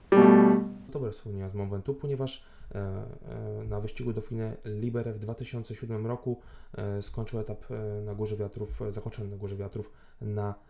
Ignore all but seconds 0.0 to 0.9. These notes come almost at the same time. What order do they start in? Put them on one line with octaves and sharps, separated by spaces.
G3 B2 A3